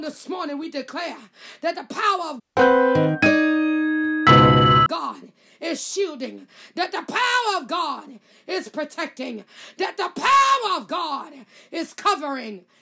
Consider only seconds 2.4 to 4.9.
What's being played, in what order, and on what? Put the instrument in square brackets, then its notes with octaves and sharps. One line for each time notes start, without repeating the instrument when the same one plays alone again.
[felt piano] C4 B4 G6 [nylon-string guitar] F#5
[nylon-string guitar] D#3
[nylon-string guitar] D#4 D5 [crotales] G#6 [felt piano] D#7
[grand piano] C#2 G#2 B2 [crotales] E6 F#7 [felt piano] B6